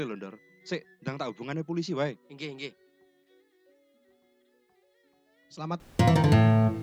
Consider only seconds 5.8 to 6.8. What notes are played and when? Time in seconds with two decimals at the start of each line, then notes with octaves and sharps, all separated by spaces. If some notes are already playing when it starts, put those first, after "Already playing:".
5.99 A#2
6.07 E3
6.16 D#3
6.24 D3
6.32 A2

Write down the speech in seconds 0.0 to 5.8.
lho, Ndor. Sik, ndang tak hubungane polisi wae. inggih, inggih. Selamat